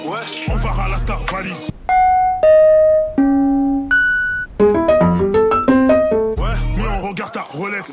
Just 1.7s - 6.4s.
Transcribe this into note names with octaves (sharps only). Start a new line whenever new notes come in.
F#5
D#5
C#4
F#6
G#3
E4
D#5
F2
G3
A4
E6
C4
D#5
A3